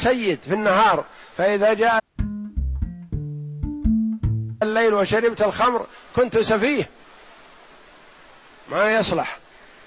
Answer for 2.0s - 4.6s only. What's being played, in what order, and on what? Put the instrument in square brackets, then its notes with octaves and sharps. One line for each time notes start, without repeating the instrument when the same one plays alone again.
[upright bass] G#3
C2
F3
D3
D4
A3
A2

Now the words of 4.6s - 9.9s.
الليل وشربت الخمر كنت سفيه. ما يصلح.